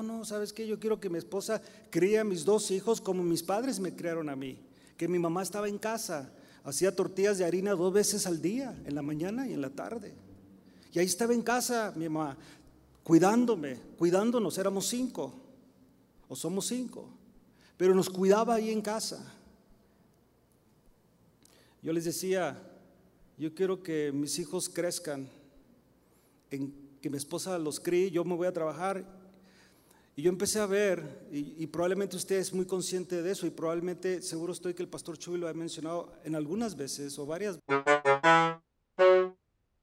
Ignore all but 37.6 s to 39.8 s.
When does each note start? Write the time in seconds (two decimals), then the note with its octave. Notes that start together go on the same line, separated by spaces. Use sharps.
37.69 C#3
37.87 D3
38.06 C#3
38.24 E3
38.98 F#3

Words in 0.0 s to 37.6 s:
no, ¿sabes qué? Yo quiero que mi esposa críe a mis dos hijos como mis padres me criaron a mí. Que mi mamá estaba en casa, hacía tortillas de harina dos veces al día, en la mañana y en la tarde. Y ahí estaba en casa mi mamá, cuidándome, cuidándonos, éramos cinco, o somos cinco, pero nos cuidaba ahí en casa. Yo les decía, yo quiero que mis hijos crezcan en que mi esposa los críe, yo me voy a trabajar. Y yo empecé a ver, y, probablemente usted es muy consciente de eso, y probablemente seguro estoy que el pastor Chuy lo ha mencionado en algunas veces o varias